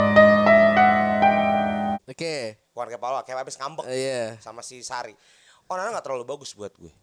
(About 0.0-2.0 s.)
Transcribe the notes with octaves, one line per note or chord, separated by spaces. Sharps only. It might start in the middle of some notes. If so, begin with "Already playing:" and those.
Already playing: G#2 D5 D#5
D#5
E5
F#5
G5